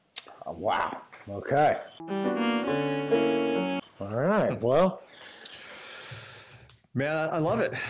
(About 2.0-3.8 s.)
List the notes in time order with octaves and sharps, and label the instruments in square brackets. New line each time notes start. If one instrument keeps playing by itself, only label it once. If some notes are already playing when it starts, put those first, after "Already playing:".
Already playing: [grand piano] E3
[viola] G3
[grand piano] B3 D4 F#4
[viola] A#3
[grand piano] D3 [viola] C#4
[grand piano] A#3 E4 [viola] C#4
[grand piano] F#3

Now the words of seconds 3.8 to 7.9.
All right. Well, Man, I love it.